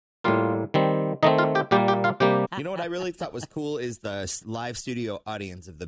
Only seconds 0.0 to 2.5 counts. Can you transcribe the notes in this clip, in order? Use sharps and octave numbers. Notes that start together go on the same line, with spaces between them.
A2 G3 A#3 F4 F5
D#3 G3 C4
D#3 A3 C4 D#4 D#5
F4 F5
G4 G5
A#2 G3 A#3 G4 G5
G4 G5
F4 F5
C3 G3 A#3 G4 G5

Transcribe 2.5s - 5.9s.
You know what I really thought was cool is the live studio audience of the